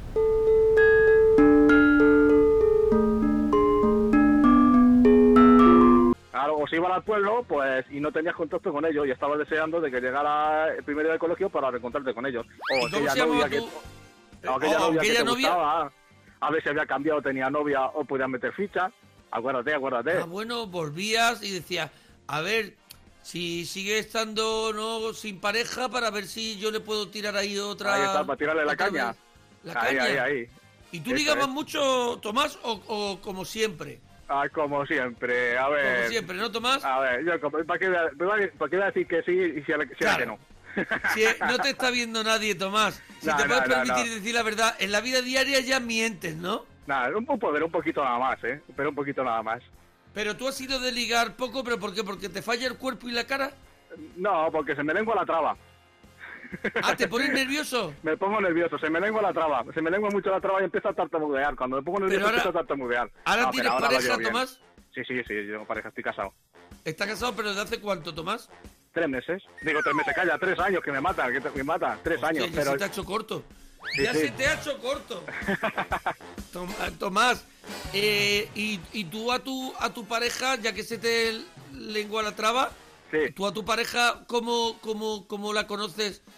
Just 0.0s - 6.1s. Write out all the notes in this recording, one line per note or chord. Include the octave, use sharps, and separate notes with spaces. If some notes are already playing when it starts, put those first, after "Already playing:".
A4
A4
A4 G#6
A4
D4
D4 F6
A4
A4
G#4
A3
D4
G#4 C6
A3
D4
B3 D6
B3
G#4
B3 E6
D6
F4
C6
B3